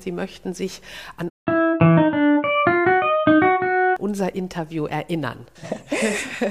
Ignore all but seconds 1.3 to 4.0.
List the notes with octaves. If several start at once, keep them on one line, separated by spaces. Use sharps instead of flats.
E4
E3
D#4
D4
D5
F4
F#4
D#5
D#4
F#4
F#4